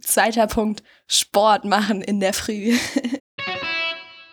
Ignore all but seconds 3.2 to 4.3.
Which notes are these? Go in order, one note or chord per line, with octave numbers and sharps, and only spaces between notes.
C#5
F#4
C#5
E4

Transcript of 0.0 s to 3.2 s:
zweiter Punkt, Sport machen in der Früh.